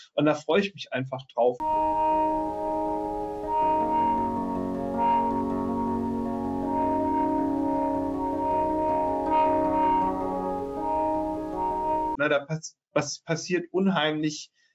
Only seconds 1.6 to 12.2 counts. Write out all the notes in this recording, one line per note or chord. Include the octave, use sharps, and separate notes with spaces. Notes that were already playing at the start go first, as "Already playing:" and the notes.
Already playing: D#4
G#4
D#4
F#3
G#4
D#4
G#4
F#3
G#4
G#4
D#4
F#2
A#3
F#2
F#2
F#2
F#2
C#3
A#3
F#2
F#2
F#2
A#3
F#2
F#2
C#3
F#2
D#4
F#2
D#4
F#3
C#3
D#4
F#2
F#2
F#3
D#4
F#2
D#4
C#3
C#3
D#4
F#2
F#3
F#3
F#3
G#4
G#4
G#4
D#4
G#4
F#3
G#4
F#3
D#4
D#4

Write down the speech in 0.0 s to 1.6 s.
Und da freue ich mich einfach drauf.